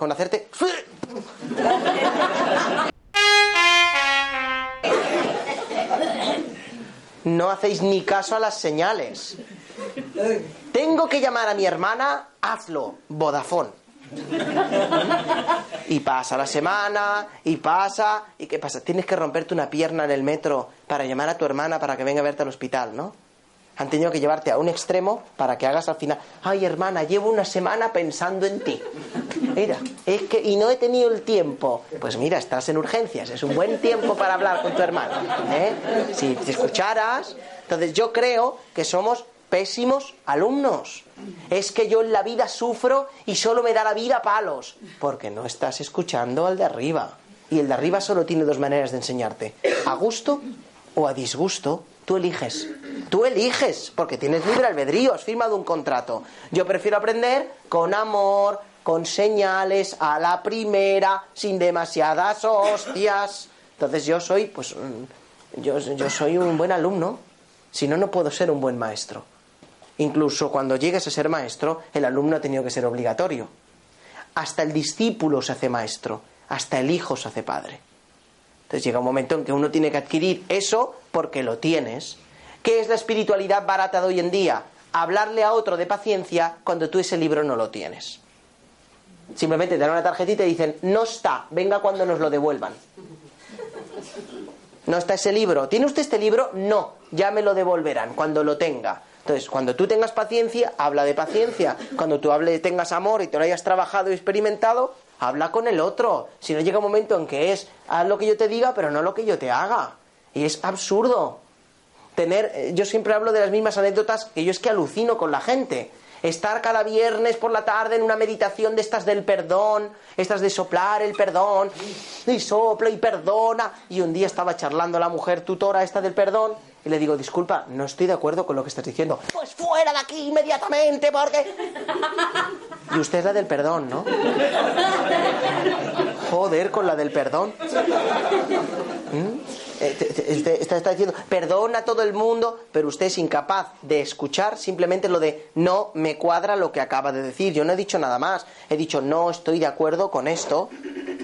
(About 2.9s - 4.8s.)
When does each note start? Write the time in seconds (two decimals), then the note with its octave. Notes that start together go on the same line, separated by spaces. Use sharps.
3.15 G#4
3.54 F4
3.94 C#4
4.33 C4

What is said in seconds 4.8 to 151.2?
No hacéis ni caso a las señales. Tengo que llamar a mi hermana, hazlo, Vodafone. Y pasa la semana, y pasa, ¿y qué pasa? Tienes que romperte una pierna en el metro para llamar a tu hermana para que venga a verte al hospital, ¿no? Han tenido que llevarte a un extremo para que hagas al final, ay hermana, llevo una semana pensando en ti. Mira, es que, y no he tenido el tiempo. Pues mira, estás en urgencias, es un buen tiempo para hablar con tu hermano. ¿eh? Si te escucharas, entonces yo creo que somos pésimos alumnos. Es que yo en la vida sufro y solo me da la vida palos. Porque no estás escuchando al de arriba. Y el de arriba solo tiene dos maneras de enseñarte. A gusto o a disgusto. Tú eliges. Tú eliges, porque tienes libre albedrío, has firmado un contrato. Yo prefiero aprender con amor, con señales, a la primera, sin demasiadas hostias. Entonces yo soy, pues, yo, yo soy un buen alumno. Si no, no puedo ser un buen maestro. Incluso cuando llegues a ser maestro, el alumno ha tenido que ser obligatorio. Hasta el discípulo se hace maestro, hasta el hijo se hace padre. Entonces llega un momento en que uno tiene que adquirir eso porque lo tienes. ¿Qué es la espiritualidad barata de hoy en día? Hablarle a otro de paciencia cuando tú ese libro no lo tienes. Simplemente te dan una tarjetita y dicen, no está, venga cuando nos lo devuelvan. No está ese libro. ¿Tiene usted este libro? No, ya me lo devolverán cuando lo tenga. Entonces, cuando tú tengas paciencia, habla de paciencia. Cuando tú hable, tengas amor y te lo hayas trabajado y experimentado, habla con el otro. Si no llega un momento en que es, haz lo que yo te diga, pero no lo que yo te haga. Y es absurdo. Tener, eh, yo siempre hablo de las mismas anécdotas que yo es que alucino con la gente estar cada viernes por la tarde en una meditación de estas del perdón, estas de soplar el perdón, y sopla y perdona. Y un día estaba charlando la mujer tutora esta del perdón y le digo, disculpa, no estoy de acuerdo con lo que estás diciendo. Pues fuera de aquí inmediatamente, porque... Y usted es la del perdón, ¿no? Joder, con la del perdón. ¿Mm? Eh, está, diciendo, perdona a todo el mundo, pero usted es incapaz de escuchar simplemente lo de no me cuadra lo que acaba de decir. Yo no he dicho nada más. He dicho no estoy de acuerdo con esto.